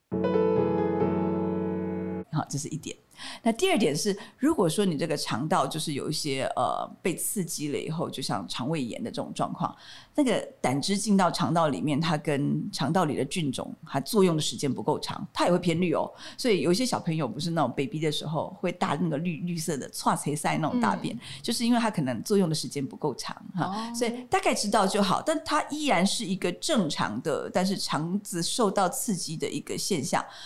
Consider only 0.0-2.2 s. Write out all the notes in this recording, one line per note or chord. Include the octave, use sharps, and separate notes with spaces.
F#2 E3 A3
B4
A4
F#2 E3 A3 G#4
G#4
F#2 E3 A3 A4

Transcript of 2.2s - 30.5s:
哈，这是一点。那第二点是，如果说你这个肠道就是有一些呃被刺激了以后，就像肠胃炎的这种状况，那个胆汁进到肠道里面，它跟肠道里的菌种它作用的时间不够长，它也会偏绿哦。所以有一些小朋友不是那种 baby 的时候会大那个绿绿色的剉切赛那种大便，嗯、就是因为它可能作用的时间不够长哈。哦、所以大概知道就好，但它依然是一个正常的，但是肠子受到刺激的一个现象。